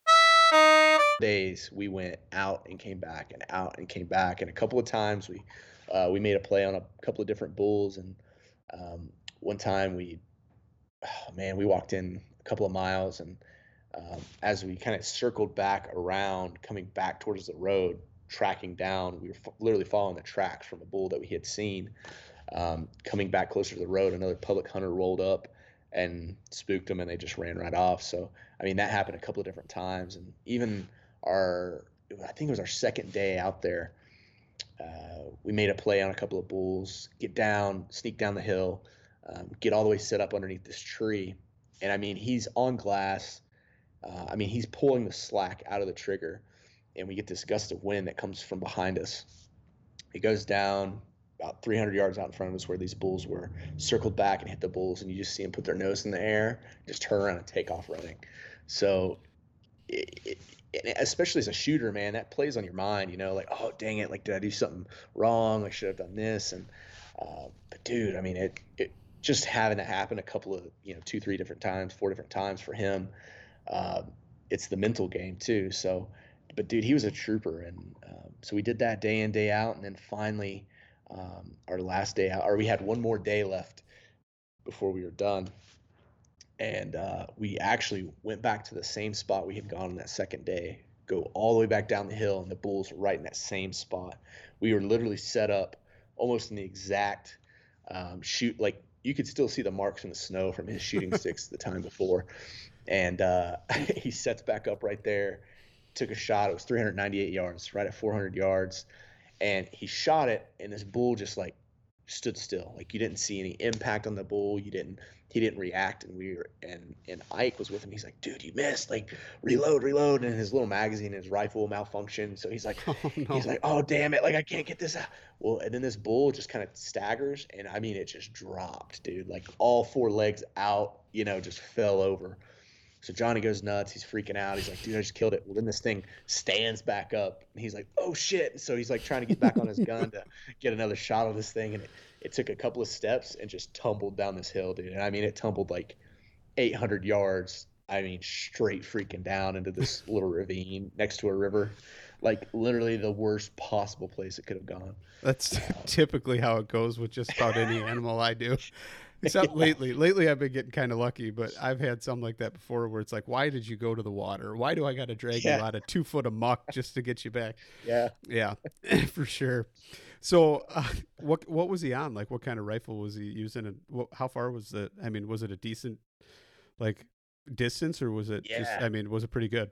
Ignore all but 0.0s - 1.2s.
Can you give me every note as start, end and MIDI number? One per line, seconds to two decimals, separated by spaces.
0.08 0.49 76
0.52 0.96 63
0.98 1.13 74